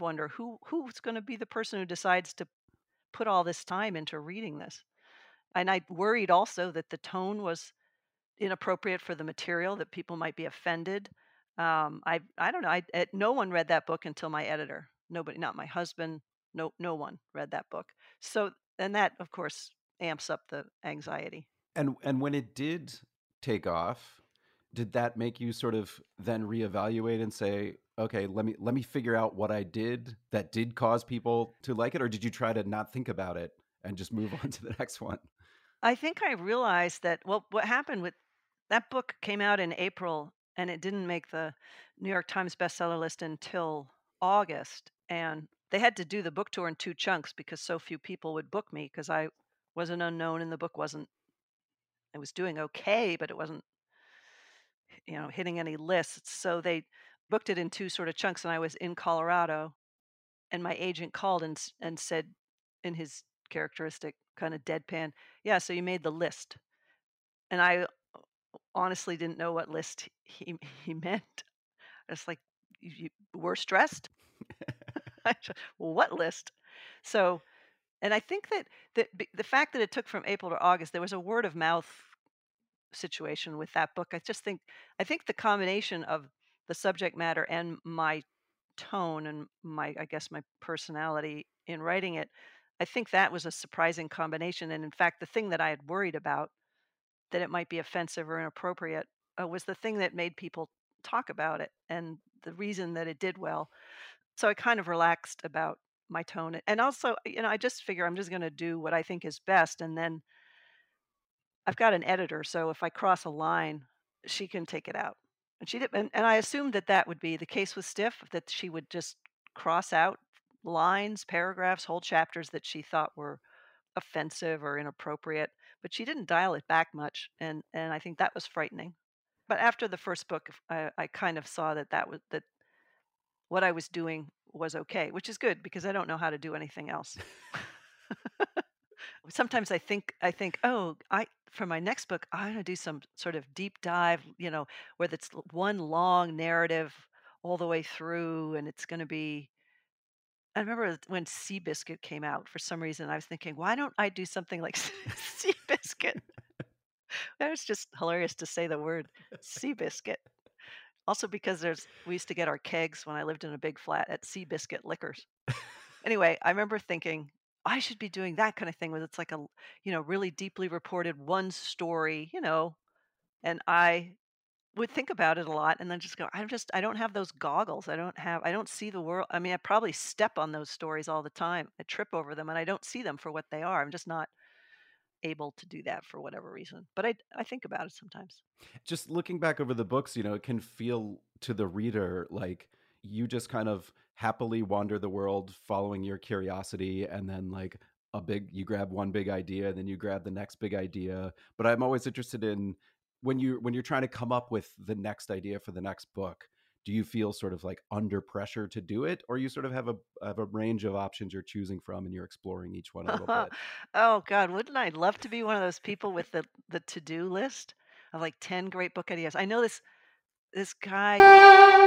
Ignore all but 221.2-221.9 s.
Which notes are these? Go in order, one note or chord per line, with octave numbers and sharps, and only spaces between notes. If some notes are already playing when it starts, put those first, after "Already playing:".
Already playing: G4